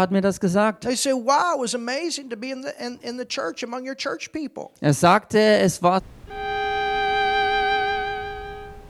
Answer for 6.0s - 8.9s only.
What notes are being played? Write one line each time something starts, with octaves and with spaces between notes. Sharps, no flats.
G#4 G5